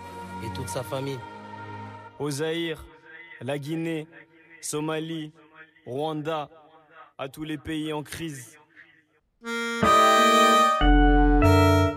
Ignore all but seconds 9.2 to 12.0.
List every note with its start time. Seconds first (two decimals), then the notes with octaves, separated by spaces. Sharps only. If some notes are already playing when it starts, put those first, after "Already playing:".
9.43 A#3
9.83 A3 E4 G4 D5 D#5 G5
10.18 A#3
10.81 F1 D3 F#5
11.42 F#2 A#4 E5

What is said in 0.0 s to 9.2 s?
Et toute sa famille. au Zaïre, la Guinée, Somalie, Rwanda, à tous les pays en crise.